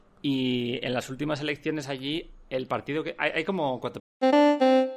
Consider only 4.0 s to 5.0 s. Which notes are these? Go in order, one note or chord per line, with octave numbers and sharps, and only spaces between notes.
C4
D4
C4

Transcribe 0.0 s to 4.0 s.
Y en las últimas elecciones allí, el partido que. Hay, hay como cuatro